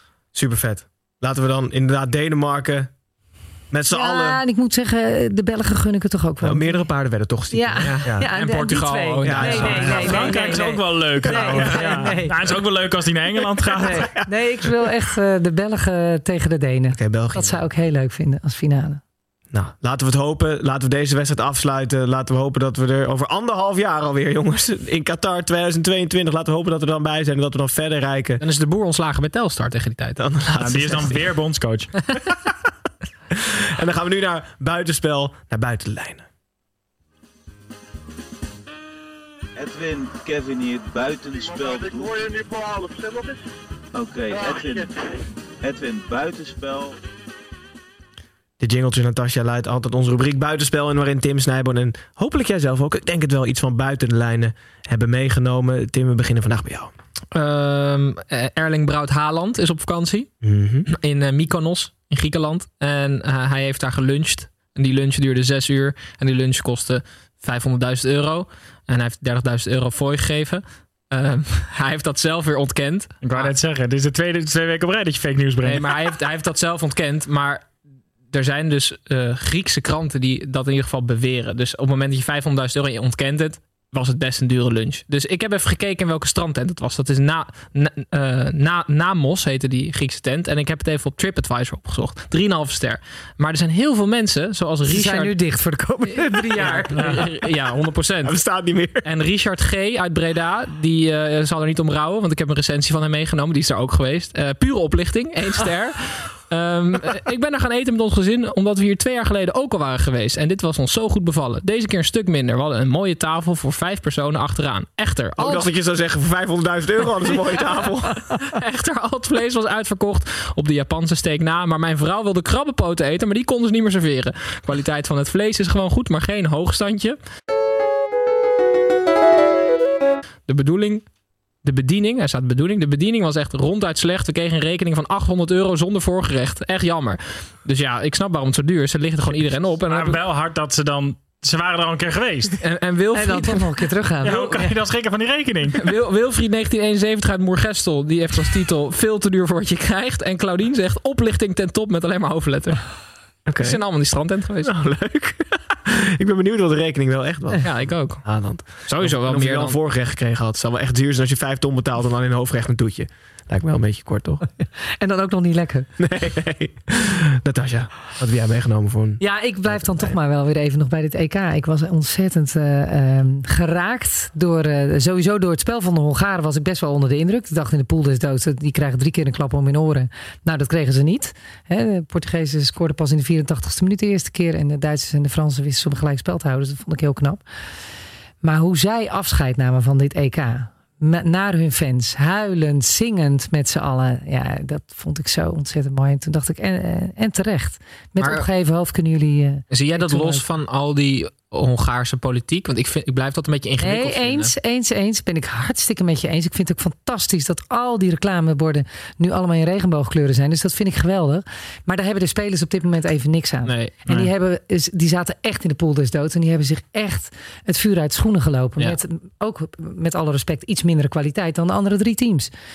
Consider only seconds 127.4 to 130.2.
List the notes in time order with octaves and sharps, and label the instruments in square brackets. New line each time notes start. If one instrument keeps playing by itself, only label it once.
[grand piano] A4 [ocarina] C#5
[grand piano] G#4
[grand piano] G#4 [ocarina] B4
[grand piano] A4
G#4
F#4
F#4
F#4
[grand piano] E4 [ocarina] C#5
[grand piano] G#4
[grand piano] F#4 [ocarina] E5
[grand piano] F#4
[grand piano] E4 [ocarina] D5
[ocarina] C#5
B4
B4
C#5
[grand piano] C#4 [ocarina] C#5